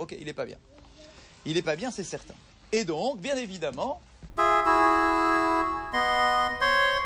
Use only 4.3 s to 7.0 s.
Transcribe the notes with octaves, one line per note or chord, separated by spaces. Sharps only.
F4 G#4 E5
E4 F#4 G#4 E6
B3 D#5 C6
C5 C#5 C6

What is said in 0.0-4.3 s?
Ok, il est pas bien. Il est pas bien, c'est certain. Et donc, bien évidemment,